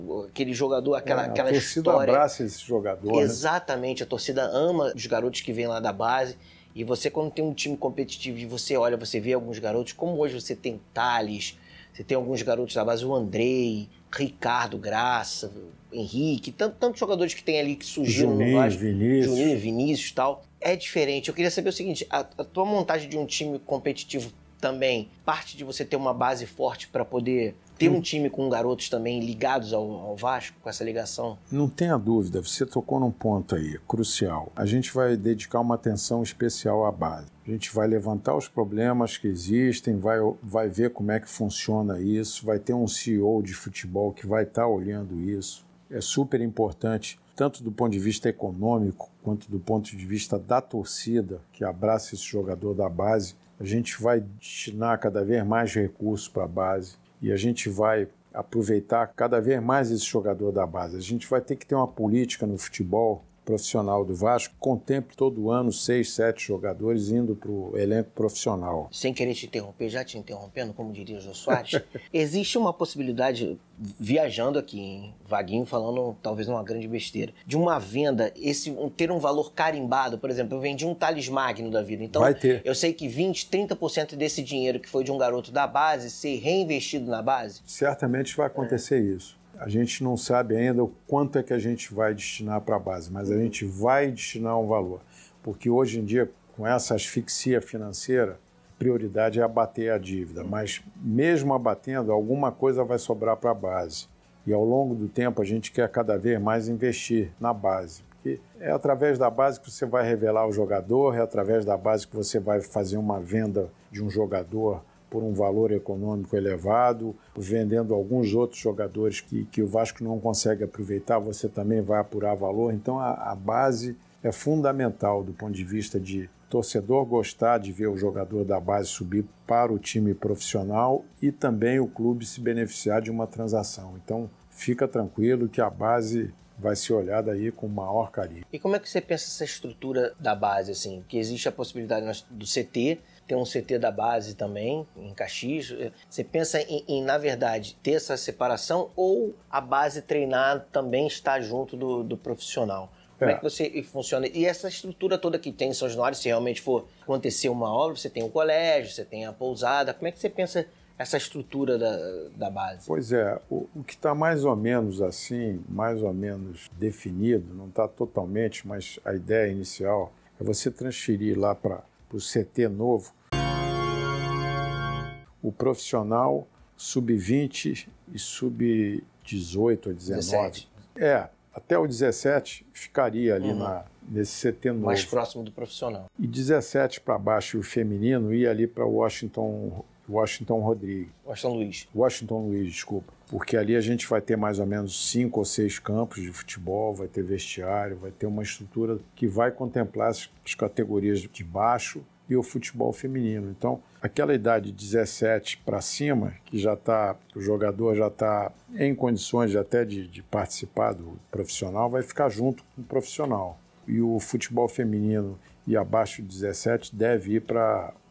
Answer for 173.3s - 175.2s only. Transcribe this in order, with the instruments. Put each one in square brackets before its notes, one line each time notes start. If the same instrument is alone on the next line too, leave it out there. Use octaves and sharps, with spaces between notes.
[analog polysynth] A1 C#3 F4 F5 C#6 G6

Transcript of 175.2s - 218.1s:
o profissional sub-20 e sub-18 ou 19. 17. É, até o 17 ficaria ali uhum. na, nesse CT novo. Mais próximo do profissional. E 17 para baixo, o feminino ia ali para Washington Washington Rodrigues. Washington Luiz. Washington Luiz, desculpa. Porque ali a gente vai ter mais ou menos cinco ou seis campos de futebol, vai ter vestiário, vai ter uma estrutura que vai contemplar as, as categorias de baixo e o futebol feminino. Então, aquela idade de 17 para cima, que já está, o jogador já está em condições de, até de, de participar do profissional, vai ficar junto com o profissional. E o futebol feminino e abaixo de 17 deve ir para